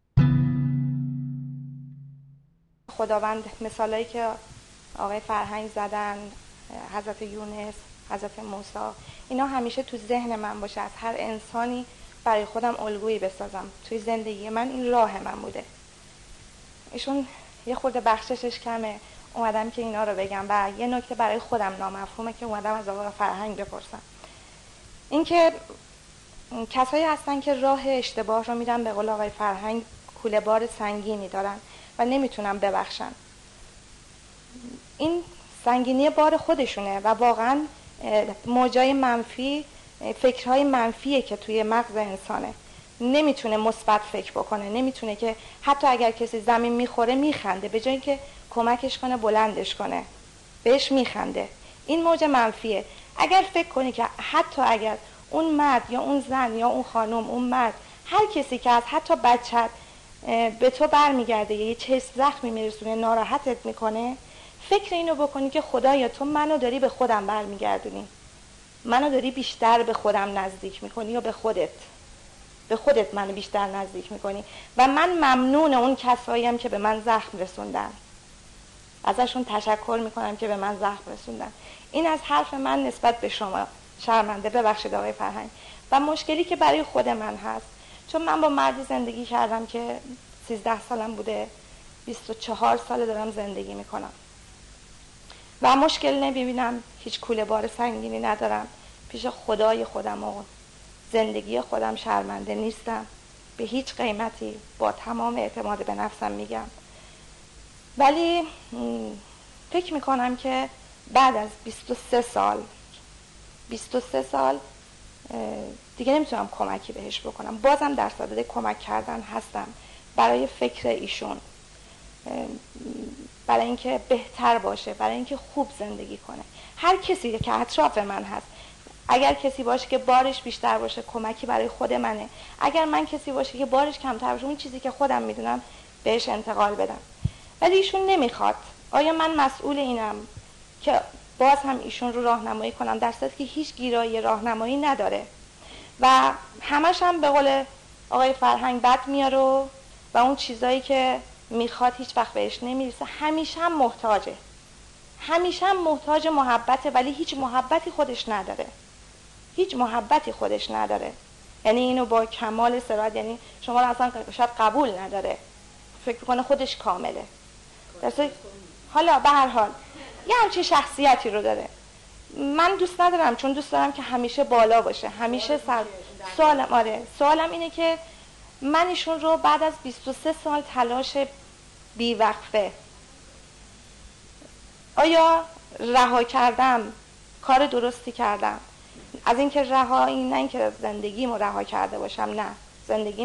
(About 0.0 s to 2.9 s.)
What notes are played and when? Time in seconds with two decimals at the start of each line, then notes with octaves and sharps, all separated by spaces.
0.17 C#3 E3 B3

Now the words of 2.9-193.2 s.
خداوند مثالهایی که آقای فرهنگ زدن حضرت یونس حضرت موسی اینا همیشه تو ذهن من باشه. از هر انسانی برای خودم الگویی بسازم. توی زندگی من این راه من بوده. ایشون یه خورده بخششش کمه. اومدم که اینا رو بگم. و یه نکته برای خودم نامفهومه که اومدم از آقای فرهنگ بپرسم. اینکه کسایی هستن که راه اشتباه رو میرن به قول آقای فرهنگ کوله بار سنگینی دارن. و نمی‌تونم ببخشن این سنگینی بار خودشونه و واقعا موجای منفی فکرهای منفیه که توی مغز انسانه. نمی‌تونه مثبت فکر بکنه نمی‌تونه که حتی اگر کسی زمین می‌خوره میخنده به جای که کمکش کنه بلندش کنه بهش میخنده. این موج منفیه. اگر فکر کنی که حتی اگر اون مرد یا اون زن یا اون خانم اون مرد هر کسی که از حتی بچت به تو برمیگرده یه چه زخمی میرسونه ناراحتت می‌کنه. فکر اینو بکنی که خدایا تو منو داری به خودم برمیگردونی. منو داری بیشتر به خودم نزدیک می‌کنی یا به خودت؟ به خودت منو بیشتر نزدیک می‌کنی. و من ممنون اون کساییم که به من زخم رسوندن. ازشون تشکر می‌کنم که به من زخم رسوندن. این از حرف من نسبت به شما. شرمنده ببخشید آقای فرهنگ. و مشکلی که برای خود من هست چون من با مردی زندگی کردم که 13 سالم بوده 24 سال دارم زندگی می‌کنم. و مشکل نمی‌بینم هیچ کوله بار سنگینی ندارم. پیش خدای خودم و زندگی خودم شرمنده نیستم. به هیچ قیمتی با تمام اعتماد به نفسم میگم. ولی فکر می‌کنم که بعد از 23 سال 23 سال دیگه نمی‌تونم کمکی بهش بکنم. بازم در صدد کمک کردن هستم برای فکر ایشون. برای اینکه بهتر باشه برای اینکه خوب زندگی کنه. هر کسی که اطراف من هست. اگر کسی باشه که بارش بیشتر باشه کمکی برای خود منه. اگر من کسی باشه که بارش کمتر باشه اون چیزی که خودم می‌دونم بهش انتقال بدم. ولی ایشون نمی‌خواد. آیا من مسئول اینم که باز هم ایشون رو راهنمایی کنم در که هیچ گیرایی راهنمایی نداره. و همش هم به قول آقای فرهنگ بد میاره و اون چیزایی که می‌خواد هیچ وقت بهش نمی‌رسه همیشه هم محتاجه. همیشه هم محتاج محبته ولی هیچ محبتی خودش نداره. هیچ محبتی خودش نداره. یعنی اینو با کمال سرعت یعنی شما رو اصلا شاید قبول نداره. فکر کنه خودش کامله. حالا به هر حال یه همچین شخصیتی رو داره. من دوست ندارم چون دوست دارم که همیشه بالا باشه همیشه سر سوالم آره سوالم اینه که من ایشون رو بعد از 23 سال تلاش بیوقفه. آیا رها کردم؟ کار درستی کردم. از اینکه رهایی نه اینکه زندگیمو رها کرده باشم نه زندگی